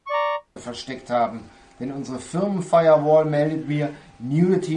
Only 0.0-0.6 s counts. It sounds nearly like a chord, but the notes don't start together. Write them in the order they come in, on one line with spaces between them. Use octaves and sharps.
C#6 D5 A#5